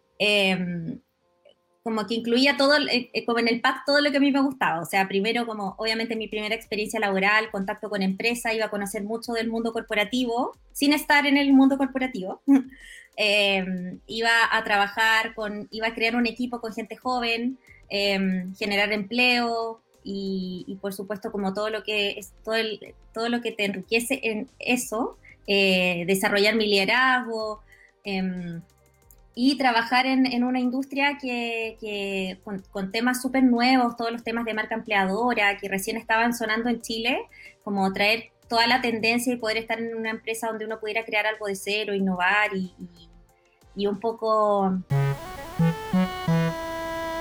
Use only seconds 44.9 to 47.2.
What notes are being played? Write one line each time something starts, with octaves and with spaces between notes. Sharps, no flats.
C#3 C#4
E4
F#4
C#4
E4
F#4
E3 A4
F#3 F#4
E3 E4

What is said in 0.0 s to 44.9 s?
em, como que incluía todo, eh, eh, como en el pack, todo lo que a mí me gustaba. O sea, primero como obviamente mi primera experiencia laboral, contacto con empresa, iba a conocer mucho del mundo corporativo, sin estar en el mundo corporativo. Em, iba a trabajar con, iba a crear un equipo con gente joven, em, generar empleo y, por supuesto como todo lo que es todo, el, todo lo que te enriquece en eso, eh, desarrollar mi liderazgo. Y trabajar en, una industria que, con, temas súper nuevos, todos los temas de marca empleadora que recién estaban sonando en Chile, como traer toda la tendencia y poder estar en una empresa donde uno pudiera crear algo de cero, innovar y, un poco,